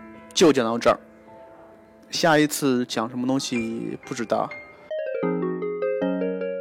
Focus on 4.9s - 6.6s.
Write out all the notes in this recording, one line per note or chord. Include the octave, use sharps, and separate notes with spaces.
D#5
C#5
C5
A#4
F3 C4 D#4 G#4
F#4
G#4
G#4 C5
F#3 C#4 C5 D#5
A#4 C#5
A#4 C#5